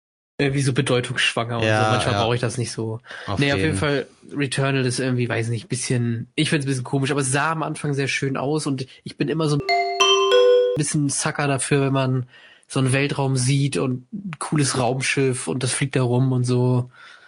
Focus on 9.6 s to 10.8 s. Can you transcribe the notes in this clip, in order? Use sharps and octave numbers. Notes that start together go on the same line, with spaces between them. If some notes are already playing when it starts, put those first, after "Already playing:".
Already playing: G4
F5
G4 C6
B4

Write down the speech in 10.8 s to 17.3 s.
bisschen Sucker dafür, wenn man so einen Weltraum sieht und ein cooles Raumschiff und das fliegt da rum und so.